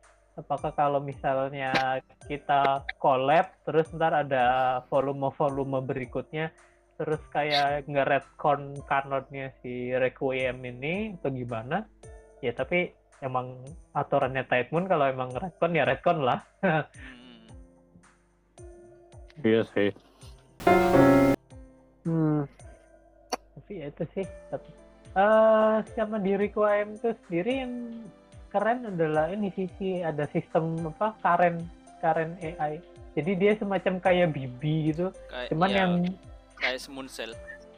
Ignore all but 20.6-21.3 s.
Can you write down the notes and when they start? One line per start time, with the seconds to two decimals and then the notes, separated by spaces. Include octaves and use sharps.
20.67 F#3 F4
20.93 C3 C#4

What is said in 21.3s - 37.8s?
Hmm, Tapi ya itu sih. Tapi eh sama di Requiem itu sendiri yang keren adalah ini sisi ada sistem apa Karen Karen AI. Jadi dia semacam kayak Bibi gitu. kayak Cuman ya, yang kayak Moon Cell